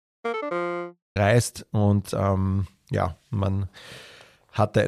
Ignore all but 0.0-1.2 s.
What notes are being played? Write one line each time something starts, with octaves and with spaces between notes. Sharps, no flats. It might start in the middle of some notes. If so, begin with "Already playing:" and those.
A#3
A4
D4
F3